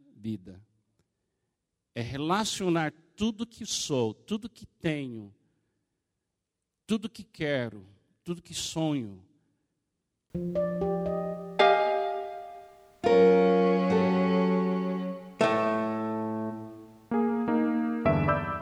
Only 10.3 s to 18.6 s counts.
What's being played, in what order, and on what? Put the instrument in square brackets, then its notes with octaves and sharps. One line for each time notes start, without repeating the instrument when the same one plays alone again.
[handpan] F3
D5
G4
D#5
[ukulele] G4 D#5 F5 G#5
[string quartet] F#3 C#4 [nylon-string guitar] F4 A#4
[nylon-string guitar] F#4 G4 A4
[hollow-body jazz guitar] A2 A3
[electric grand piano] A#3 G#4
A#3 D#4
E2 G2 D3 E5 D7
D5 B5 D6 E6 G6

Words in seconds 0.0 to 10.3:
vida. É relacionar tudo que sou, tudo que tenho, tudo que quero, tudo que sonho,